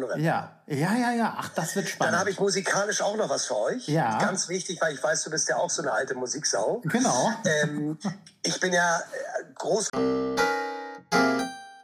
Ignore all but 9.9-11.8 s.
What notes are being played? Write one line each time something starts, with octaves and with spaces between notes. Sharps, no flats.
C2 C3
C#4 D#4 A#4 B4
C3 A#3 C4 E4 F4 G#4
G5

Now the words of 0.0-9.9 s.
November. Ja, ja, ja, ja. Ach, das wird spannend. Dann habe ich musikalisch auch noch was für euch. Ja. Ganz wichtig, weil ich weiß, du bist ja auch so eine alte Musiksau. Genau. Ähm, ich bin ja äh, groß